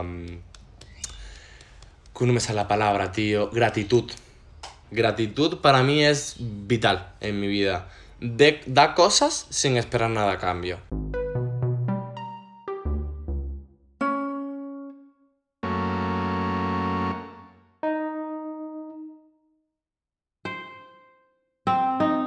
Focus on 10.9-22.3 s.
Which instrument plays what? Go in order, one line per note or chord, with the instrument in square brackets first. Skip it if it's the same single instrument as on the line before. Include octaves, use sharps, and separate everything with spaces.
[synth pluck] G#1
B4
B2
B2
G3
A#5
G4
D2
C#2
[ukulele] C#4
[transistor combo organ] F#2 A3 A#3 C#4
[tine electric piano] D#4
[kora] C5
C4
D#4